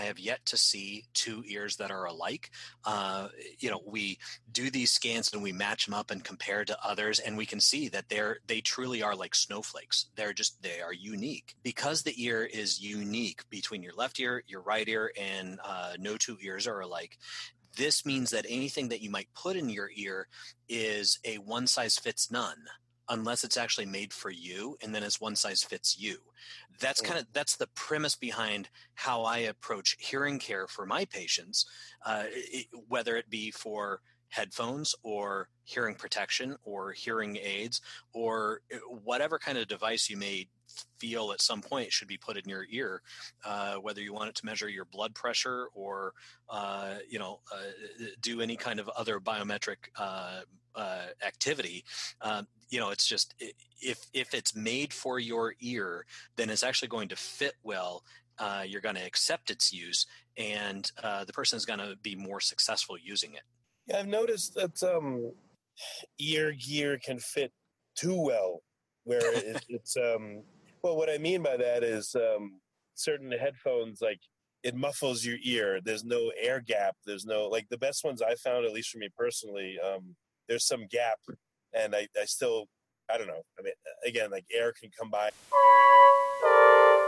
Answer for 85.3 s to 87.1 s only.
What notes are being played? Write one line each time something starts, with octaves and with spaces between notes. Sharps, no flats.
C#5 B5
G4 A4 A#4 C5 D5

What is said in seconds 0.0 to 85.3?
have yet to see two ears that are alike. Uh, you know, we do these scans and we match them up and compare to others, and we can see that they're they truly are like snowflakes. They're just they are unique because the ear is unique between your left ear, your right ear, and uh, no two ears are alike. This means that anything that you might put in your ear is a one size fits none unless it's actually made for you and then it's one size fits you. That's kind of that's the premise behind how i approach hearing care for my patients uh, it, whether it be for headphones or hearing protection or hearing aids or uh, whatever kind of device you may feel at some point should be put in your ear, uh, whether you want it to measure your blood pressure or uh, you know uh, do any kind of other biometric uh, uh, activity. Um, you know, it's just if if it's made for your ear, then it's actually going to fit well. Uh, you're going to accept its use, and the person is going to be more successful using it. Yeah, I've noticed that um, ear gear can fit too well, where it, it's um, well, what I mean by that is um, certain headphones, like it muffles your ear. There's no air gap. There's no like the best ones I found, at least for me personally. Um, there's some gap, and I, I still I don't know. I mean, again, like air can come by